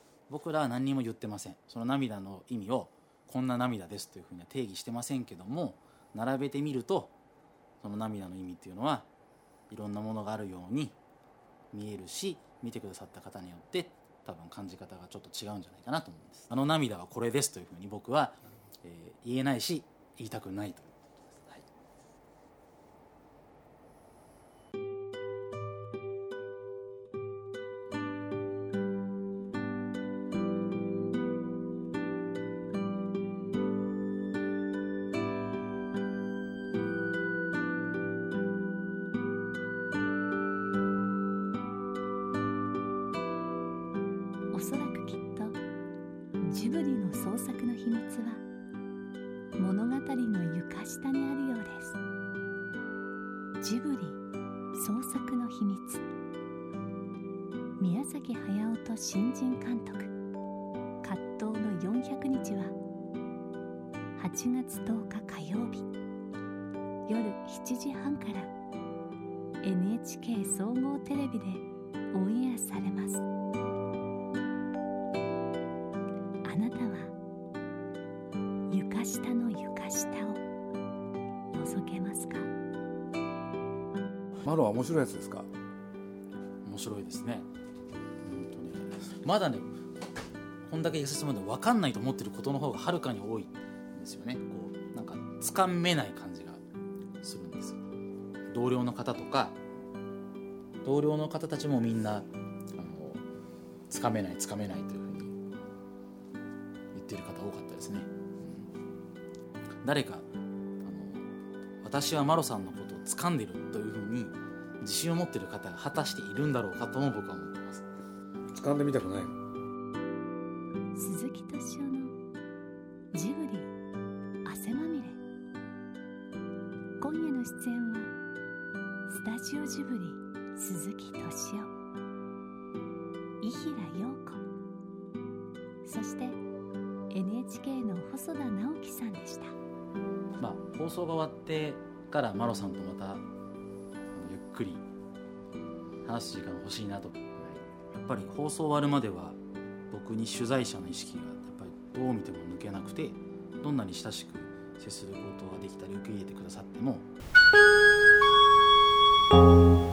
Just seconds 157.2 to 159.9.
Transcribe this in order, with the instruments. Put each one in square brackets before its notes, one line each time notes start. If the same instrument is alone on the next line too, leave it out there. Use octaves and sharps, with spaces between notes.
[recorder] F#6
[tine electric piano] G#4 [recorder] G#6
[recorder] C#6
[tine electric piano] F2 G#4